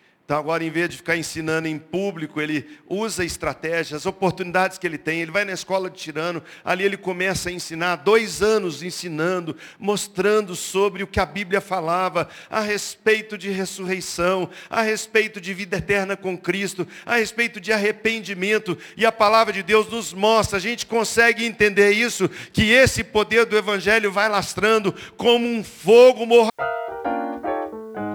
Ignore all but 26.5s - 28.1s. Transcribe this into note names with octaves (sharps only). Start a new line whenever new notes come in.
A#4 E5 F5 D#6 F6 F#6
G4 A#4
A#3 C#4 D4 F4 A#4 G5
D#4 F4 G4 A4 C#5
A3
G#2 G#3 F#5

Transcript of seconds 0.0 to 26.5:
Então agora, em vez de ficar ensinando em público, ele usa estratégias, oportunidades que ele tem. Ele vai na escola de tirano, ali ele começa a ensinar, dois anos ensinando, mostrando sobre o que a Bíblia falava a respeito de ressurreição, a respeito de vida eterna com Cristo, a respeito de arrependimento. E a palavra de Deus nos mostra, a gente consegue entender isso, que esse poder do Evangelho vai lastrando como um fogo morro